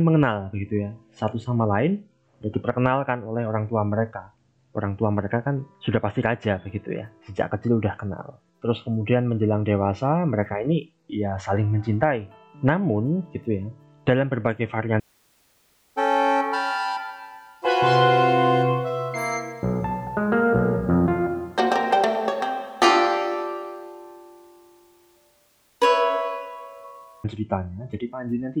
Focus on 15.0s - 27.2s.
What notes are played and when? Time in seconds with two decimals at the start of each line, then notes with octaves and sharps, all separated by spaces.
15.97 C#4 A4 G5
16.53 G5 A5 B5 F6
17.64 F4 F#4 B4 C5 G#5 B5
17.82 C3 B4 C6
18.84 E5
19.14 A#3 E4 C7
19.63 B1
19.84 A5
20.17 G#3
20.32 A#3
20.54 B1
20.89 F2
21.08 F4
21.58 A#3 F#4 C5
21.72 C4 A#4
21.92 G3 C5 G5
22.04 A3
22.28 C#5
22.42 C4
22.82 D4 F4 G4 A4
25.82 B4 C#5 E5